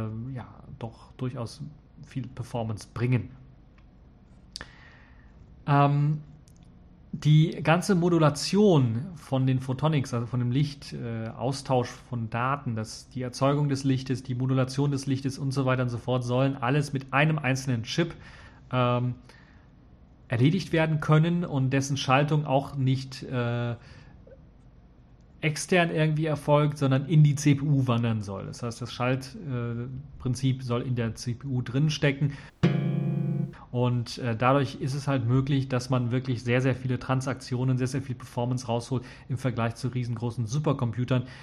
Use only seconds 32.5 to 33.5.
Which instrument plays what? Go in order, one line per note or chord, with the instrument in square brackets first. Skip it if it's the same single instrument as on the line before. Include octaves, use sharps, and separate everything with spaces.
[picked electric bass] C#3 E3 F3 G3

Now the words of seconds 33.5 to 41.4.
und äh, dadurch ist es halt möglich, dass man wirklich sehr, sehr viele Transaktionen, sehr, sehr viel Performance rausholt im Vergleich zu riesengroßen Supercomputern.